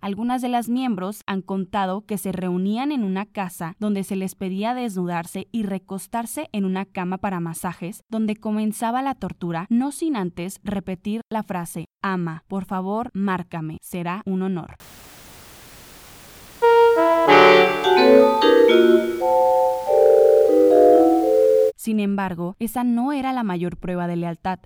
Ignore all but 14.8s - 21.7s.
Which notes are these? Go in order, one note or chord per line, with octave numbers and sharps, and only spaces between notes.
A#4
E4
D3 F#3 G4 G#4
F#4 G4 F5 F#5 G#5 A5
A#3 C4 A4 B4 C#5
A5 D#6
D4 E4 G4 G#4 A#4 B4
A#3 F4 F#4 D#5 E6
C5 F#5 A5
G4 A4 A#4 C5 D5 G5
D#4 G4 B4
D#4 F#4 G#4 B4 D#5 F5
E4 F#5
A4 C5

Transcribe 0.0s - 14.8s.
Algunas de las miembros han contado que se reunían en una casa donde se les pedía desnudarse y recostarse en una cama para masajes, donde comenzaba la tortura, no sin antes repetir la frase ama, por favor, márcame, será un honor.